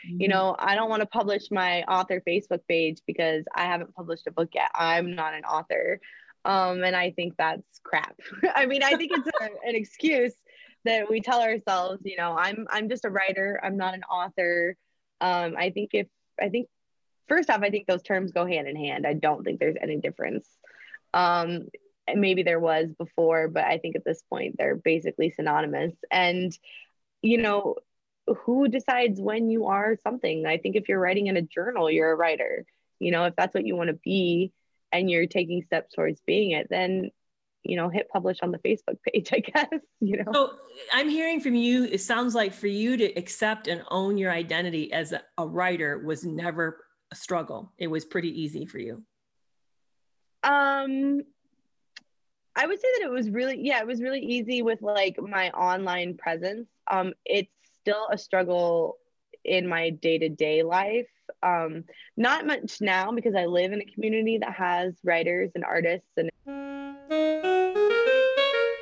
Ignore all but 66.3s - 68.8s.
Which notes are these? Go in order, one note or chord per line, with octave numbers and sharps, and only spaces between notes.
C#4
D#4
F#4
G#4
A#4
C5
C#5
A#4